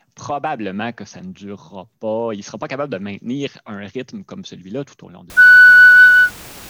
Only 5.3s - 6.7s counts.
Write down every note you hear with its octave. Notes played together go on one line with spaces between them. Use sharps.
F#6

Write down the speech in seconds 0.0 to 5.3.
Probablement que ça ne durera pas. Il ne sera pas capable de maintenir un rythme comme celui-là tout au long de